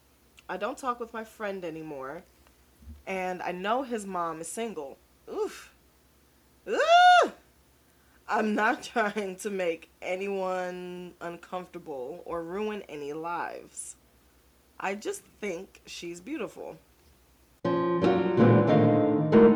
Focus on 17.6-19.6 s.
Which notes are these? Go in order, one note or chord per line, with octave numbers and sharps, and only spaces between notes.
F3 C#4
F#3 G3 C#4 F4 F#4
A#2 D3 E3 G#3 B3 C4
A2 D3 D#3 C4 D#5 F5
G#3 A3 D#4 E4 F#4 A#4